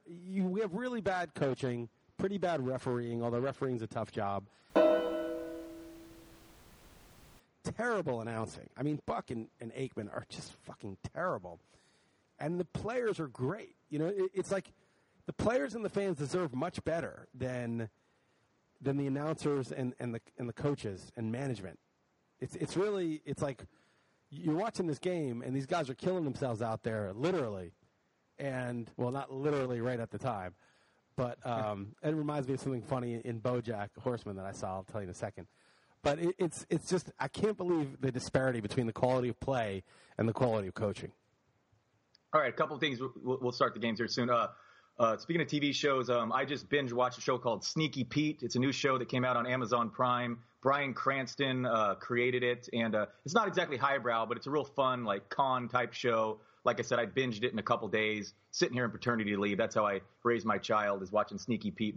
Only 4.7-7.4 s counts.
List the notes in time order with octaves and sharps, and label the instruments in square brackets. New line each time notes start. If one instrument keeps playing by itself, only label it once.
[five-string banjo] E4 B4 D#5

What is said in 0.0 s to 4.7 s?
You, we have really bad coaching, pretty bad refereeing, although refereeing's a tough job.